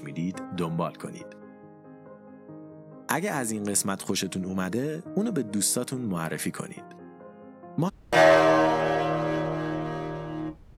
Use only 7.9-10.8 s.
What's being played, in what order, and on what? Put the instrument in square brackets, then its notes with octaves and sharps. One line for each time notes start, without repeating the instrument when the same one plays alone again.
[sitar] D#2 A#2